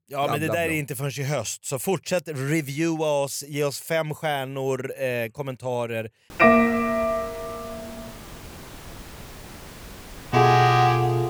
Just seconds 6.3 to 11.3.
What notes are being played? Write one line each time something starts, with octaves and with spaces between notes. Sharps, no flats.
A#3 E5 D6 A#6 D7 E7
B2 G#3 A3 F4 G4 G#4 F#5